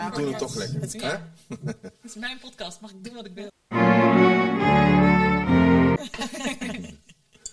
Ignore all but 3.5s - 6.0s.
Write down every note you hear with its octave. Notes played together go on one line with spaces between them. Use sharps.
A#2 F#3 A3 C#4 F4
F#4
D2 D3 F#3 G#4
A4
F2 C3 F3 A3 A#4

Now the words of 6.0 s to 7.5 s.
Het